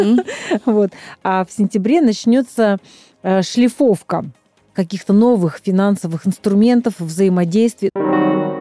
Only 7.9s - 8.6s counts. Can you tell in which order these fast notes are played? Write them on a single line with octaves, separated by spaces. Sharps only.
G3 D#3 F#3 C4 F#4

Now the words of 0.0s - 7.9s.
вот. А в сентябре начнется э, шлифовка каких-то новых финансовых инструментов взаимодействия.